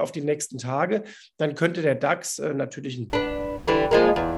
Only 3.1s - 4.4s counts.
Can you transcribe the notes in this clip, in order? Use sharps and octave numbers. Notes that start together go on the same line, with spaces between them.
B3 D4
D3 E3 G3
F3 G#3 A#3
E2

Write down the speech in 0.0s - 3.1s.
auf die nächsten Tage. Dann könnte der DAX äh, natürlich ein